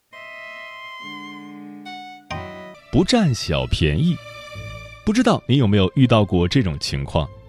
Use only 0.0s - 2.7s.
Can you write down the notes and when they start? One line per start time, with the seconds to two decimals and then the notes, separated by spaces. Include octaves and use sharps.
0.13 D#5 E5 C6
1.00 D3 G#3
1.85 F#5
2.31 F#3 E4 D#5 G5 A#5 C6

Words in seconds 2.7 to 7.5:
不占小便宜，不知道你有没有遇到过这种情况？